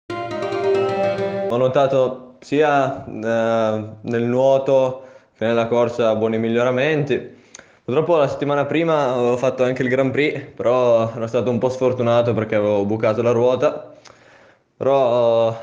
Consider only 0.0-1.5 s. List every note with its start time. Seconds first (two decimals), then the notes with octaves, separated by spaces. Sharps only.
0.10 F4
0.31 D#4
0.42 G4
0.52 F4
0.64 D#4
0.75 C4
0.89 G3
1.03 F3
1.18 G3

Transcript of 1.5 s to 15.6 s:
ho notato sia eh, nel nuoto che nella corsa buoni miglioramenti. Purtroppo la settimana prima avevo fatto anche il Grand Prix, però ero stato un po' sfortunato perché avevo bucato la ruota. Però